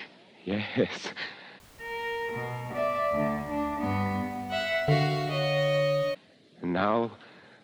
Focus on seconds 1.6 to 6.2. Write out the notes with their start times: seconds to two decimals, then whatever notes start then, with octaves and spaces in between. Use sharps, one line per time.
1.82 A#4
2.33 B2
2.74 D5 E5
3.12 D2 D3
3.50 D4
3.80 G2 B3
4.50 E5 F#5
4.88 D3 F#4 F5
5.29 C#5 D#5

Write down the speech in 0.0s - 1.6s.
Yes.